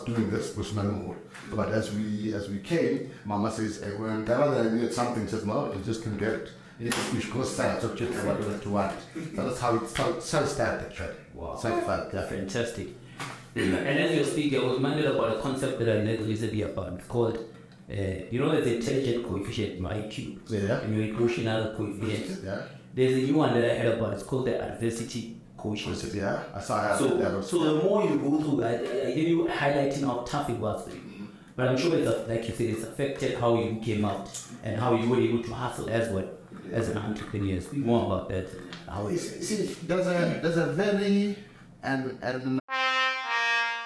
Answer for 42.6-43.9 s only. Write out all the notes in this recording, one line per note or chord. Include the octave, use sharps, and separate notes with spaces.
C4
A#3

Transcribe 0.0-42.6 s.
doing this was Manur. But as we as we came, Mama says, hey, when Dada needed something, says, no, you just can get it. You should go start so just what you to. So that's how it started, started actually. Wow. So it felt, yeah. Fantastic. and as you're speaking, I was reminded about a concept that I read recently about. It's called, uh, you know, there's the intelligent coefficient, my IQ. Yeah. And your equational coefficient. Yeah. There's a new one that I heard about. It's called the adversity quotient. Yeah. I saw I So, that so the more you go through, I, I hear you highlighting how tough it was for you. But I'm sure it's like you said, it's affected how you came out and how you were able to hustle as what as an entrepreneur. Speak more about that. How You it's see, there's a there's a very and and